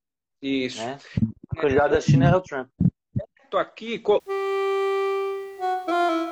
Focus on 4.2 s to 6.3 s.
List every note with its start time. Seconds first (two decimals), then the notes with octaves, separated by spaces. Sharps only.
4.28 G4
5.60 F#4
5.88 E4
5.92 F4
6.09 E4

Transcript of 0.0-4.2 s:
Isso. Né? O candidato da China é o Trump. Aqui